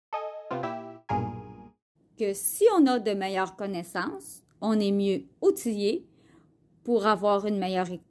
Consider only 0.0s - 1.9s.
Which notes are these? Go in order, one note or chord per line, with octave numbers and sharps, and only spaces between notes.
A4 D#5 G#5
C3 B3 C4 F4
A#2 E4 G4 E5
B1 G2 A#2 G#4 A#4 G#5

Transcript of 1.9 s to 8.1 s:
que si on a de meilleures connaissances, on est mieux outillé pour avoir une meilleure